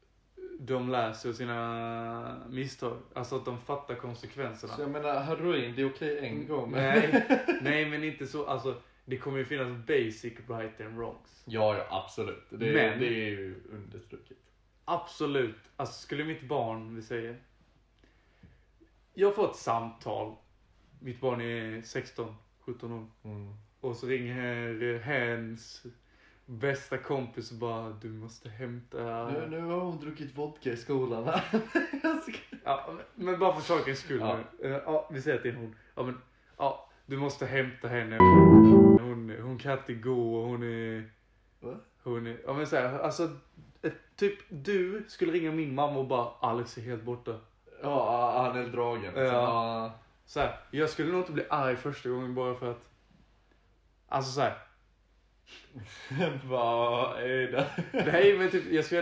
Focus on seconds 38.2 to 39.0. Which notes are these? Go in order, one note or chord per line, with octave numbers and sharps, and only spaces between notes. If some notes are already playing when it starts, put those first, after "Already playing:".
Already playing: F#2 B5
E3 G3
A2
G3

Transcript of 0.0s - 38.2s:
de lär sig sina misstag. Alltså att de fattar konsekvenserna. Så jag menar, heroin, det är okej en gång. men- Nej, nej men inte så. Alltså, det kommer ju finnas basic right and wrongs. Ja, ja absolut. Det, Men- det är ju understruket. Absolut. Alltså skulle mitt barn, vi säger. Jag får ett samtal. Mitt barn är 16, 17 år. Mm. Och så ringer hens bästa kompis och bara du måste hämta... Nu, nu har hon druckit vodka i skolan. Ska- Ja, men- bara för sakens skull Ja. nu. Eh, Ja, vi säger att det är hon. Ja, men, ja, du måste hämta henne.